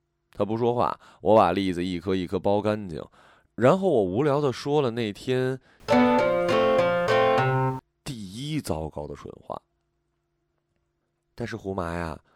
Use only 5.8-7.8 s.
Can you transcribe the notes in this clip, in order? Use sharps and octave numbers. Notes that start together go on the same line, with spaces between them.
B3 D4 A4
F3
A3 C4 F4
F3
A3 C4 F4
C3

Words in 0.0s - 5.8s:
他不说话，我把栗子一颗一颗剥干净，然后我无聊的说了那天